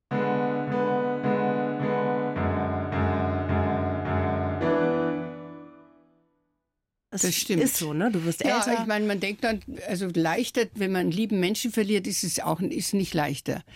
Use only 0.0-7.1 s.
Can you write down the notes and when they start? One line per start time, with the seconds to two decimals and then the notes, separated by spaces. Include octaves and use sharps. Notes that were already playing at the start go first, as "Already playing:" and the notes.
0.11 D3 G#3 B3
0.67 D3 G#3 B3
1.23 D3 G#3 B3
1.79 D3 G#3 B3
2.36 F#2 D3 G#3
2.92 F#2 D3 G#3
3.49 F#2 D3 G#3
4.05 F#2 D3 G#3
4.61 E3 B3 D4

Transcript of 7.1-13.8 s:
Es das stimmt. ist so, ne? Du wirst ja, älter. ich meine, man denkt dann, also leichter, wenn man einen lieben Menschen verliert, ist es auch ist nicht leichter.